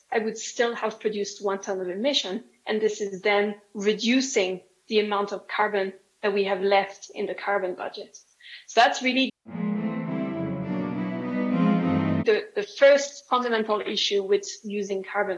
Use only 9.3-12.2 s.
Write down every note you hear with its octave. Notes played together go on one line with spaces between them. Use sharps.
A#2 F3 G#3
E3 A3 C4
D3 G3 C4 E4
F2 C#3 F#3
B2 F#3 A#3 D4
B2 F#3 B3 E4
G3 B3 D#4
F3 G#3 C4 F4
G2 E3 A3 C4 D#4